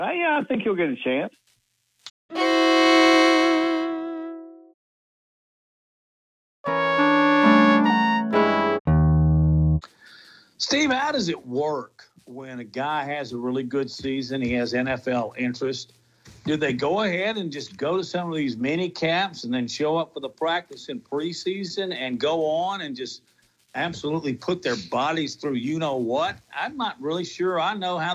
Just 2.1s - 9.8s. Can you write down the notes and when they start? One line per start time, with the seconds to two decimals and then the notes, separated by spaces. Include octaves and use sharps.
2.36 E4 F#4 C5
6.66 E3 C#4 A#4 C#5
6.98 D4
7.43 G3 A3 C#4
7.85 C#5 F#5 A#5
8.33 G2 G#3 E4 G#4 C#5
8.87 D#2